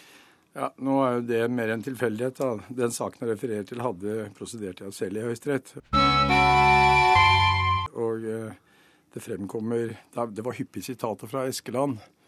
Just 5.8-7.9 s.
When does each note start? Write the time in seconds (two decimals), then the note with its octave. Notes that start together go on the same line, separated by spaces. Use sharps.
5.93 C#2 G#3 B3 C#4 D4 E6
6.30 F#4 A5 B5 D7
7.15 F#2 C6